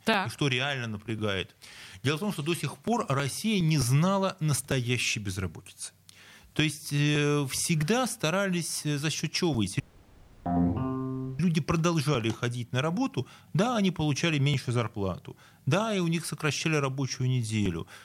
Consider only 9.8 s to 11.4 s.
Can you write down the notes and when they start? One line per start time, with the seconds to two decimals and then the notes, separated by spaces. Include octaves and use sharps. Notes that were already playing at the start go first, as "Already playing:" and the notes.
10.46 F2
10.56 F2
10.66 A2
10.77 C3